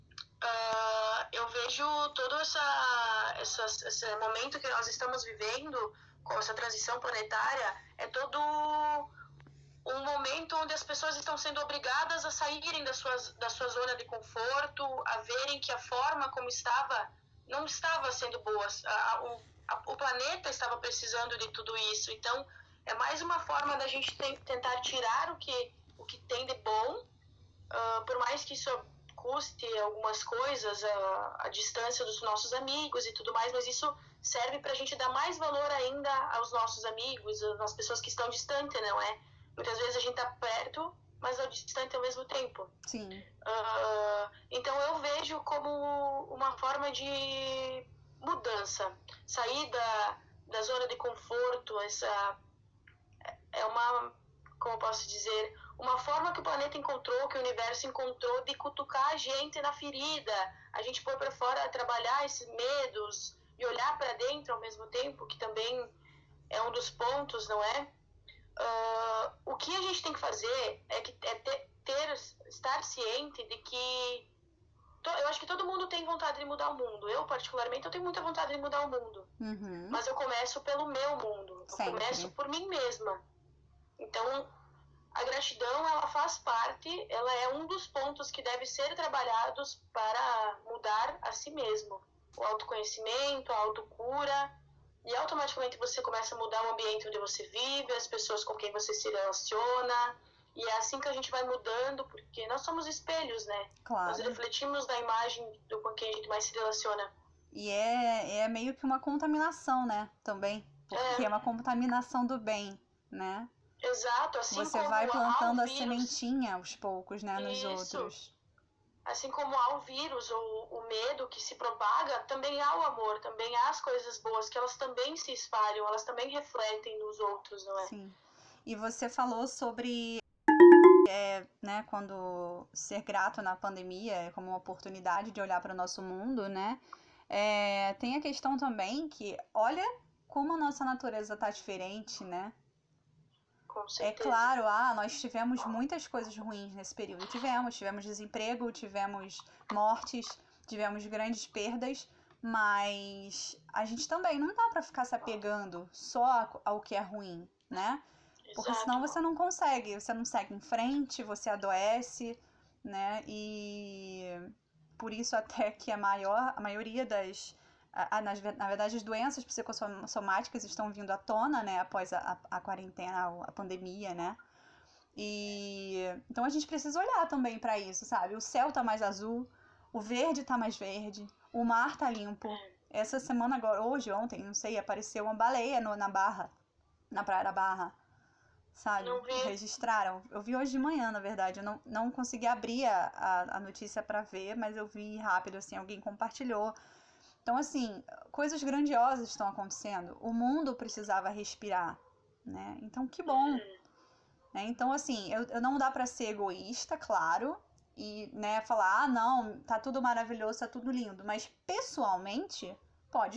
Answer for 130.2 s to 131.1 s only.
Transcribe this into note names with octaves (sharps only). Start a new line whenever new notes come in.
D#4
F4
D#4
F#4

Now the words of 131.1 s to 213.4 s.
é, né, quando ser grato na pandemia é como uma oportunidade de olhar para o nosso mundo, né? É, tem a questão também que, olha como a nossa natureza tá diferente, né? É claro, ah, nós tivemos muitas coisas ruins nesse período. Tivemos, tivemos desemprego, tivemos mortes, tivemos grandes perdas, mas a gente também não dá pra ficar se apegando só ao que é ruim, né? Porque Exato. senão você não consegue, você não segue em frente, você adoece, né? E por isso até que a maior, a maioria das a- a- nas na verdade, as doenças psicossomáticas estão vindo à tona, né, após a, a, a quarentena, a, a pandemia, né? E então a gente precisa olhar também para isso, sabe? O céu tá mais azul, o verde tá mais verde, o mar tá limpo. Essa semana agora, hoje, ontem, não sei, apareceu uma baleia no- na Barra, na Praia da Barra. Sabe? Registraram. Eu vi hoje de manhã, na verdade. Eu não, não consegui abrir a, a, a notícia para ver, mas eu vi rápido, assim, alguém compartilhou. Então, assim, coisas grandiosas estão acontecendo. O mundo precisava respirar, né? Então, que bom. Né? Então, assim, eu, eu não dá pra ser egoísta, claro, e, né, falar, ah, não, tá tudo maravilhoso, tá tudo lindo. Mas, pessoalmente, pode